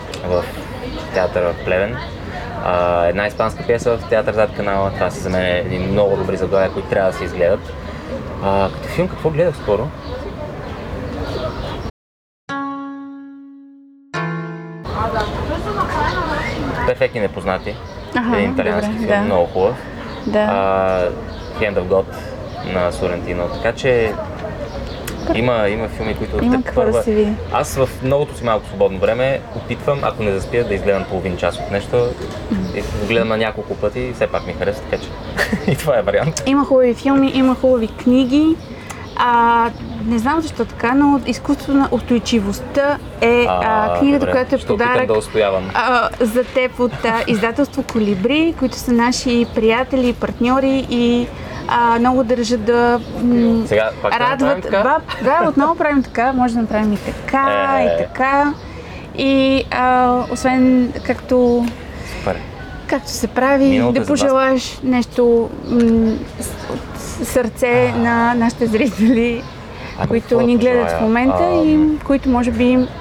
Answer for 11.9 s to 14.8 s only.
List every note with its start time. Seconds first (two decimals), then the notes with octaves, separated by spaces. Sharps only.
12.49 C#4
14.14 E3 A3 F4